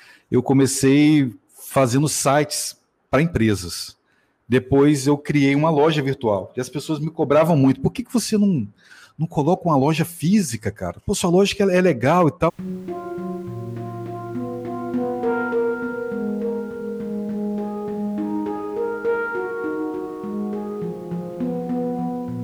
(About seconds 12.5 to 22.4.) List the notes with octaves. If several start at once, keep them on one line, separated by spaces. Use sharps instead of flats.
F#3
F4
F#3
A#2
F4
F4
B3
F4
B3
A#4
A#4
B3
G#3
A#4
G#3
G#3
G#3
G#4
G#3
D#4
G#4
A#4
A#4
F#4
D#4
F#4
G#3
G#4
F3
F3
B3
B3
F3
A#2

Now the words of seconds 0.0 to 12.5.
Eu comecei fazendo sites para empresas. Depois eu criei uma loja virtual. E as pessoas me cobravam muito. Por que, que você não não coloca uma loja física, cara. Pô, sua loja é legal e tal.